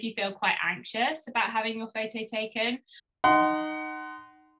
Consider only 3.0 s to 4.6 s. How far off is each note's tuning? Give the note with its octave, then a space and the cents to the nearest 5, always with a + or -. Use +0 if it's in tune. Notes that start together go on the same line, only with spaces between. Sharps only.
D#4 -10 F#5 +25 C6 -15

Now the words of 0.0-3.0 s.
you feel quite anxious about having your photo taken.